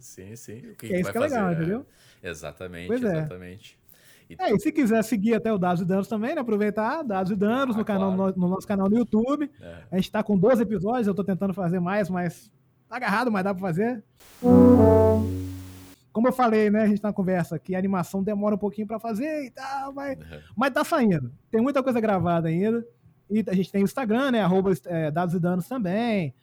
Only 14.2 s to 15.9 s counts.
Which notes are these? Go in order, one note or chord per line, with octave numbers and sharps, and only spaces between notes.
F#2 B3
A3